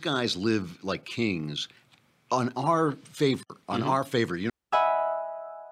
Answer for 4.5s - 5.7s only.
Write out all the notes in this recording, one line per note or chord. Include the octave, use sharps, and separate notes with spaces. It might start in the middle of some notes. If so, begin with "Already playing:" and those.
D#5 E5 F#5 G#5 B5 E6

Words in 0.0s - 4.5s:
guys live like kings on our favor, on Mm-hmm. our favor. You